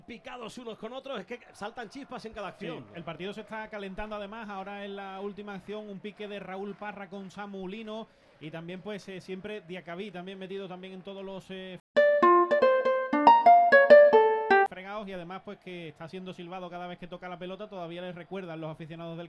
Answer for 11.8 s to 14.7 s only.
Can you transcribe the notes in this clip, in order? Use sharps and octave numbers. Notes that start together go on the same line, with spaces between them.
D5
F4
D5
C5
C5
D4
A#5
F5
C#5
D5
A4
G4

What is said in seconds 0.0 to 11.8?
picados unos con otros, es que saltan chispas en cada Sí, acción. el partido se está calentando además. Ahora en la última acción, un pique de Raúl Parra con Samu Lino. Y también, pues, eh, siempre Diacabí también metido también en todos los eh,